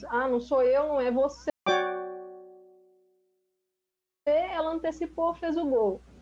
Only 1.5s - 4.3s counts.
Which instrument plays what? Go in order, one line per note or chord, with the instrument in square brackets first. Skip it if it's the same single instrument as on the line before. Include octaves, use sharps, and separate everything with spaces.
[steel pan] F#4 C#5 D5 G5 D6